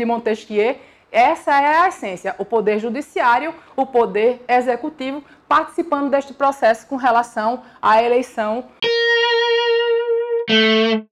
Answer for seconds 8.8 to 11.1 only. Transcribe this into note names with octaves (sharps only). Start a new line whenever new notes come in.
A#4
A3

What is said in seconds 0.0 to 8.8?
Montesquieu. Essa é a essência, o poder judiciário, o poder executivo participando deste processo com relação à eleição